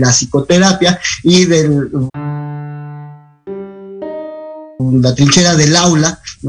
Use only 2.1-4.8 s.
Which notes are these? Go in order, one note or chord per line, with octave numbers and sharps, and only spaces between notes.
D3
G3
D#4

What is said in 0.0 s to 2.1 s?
la psicoterapia y de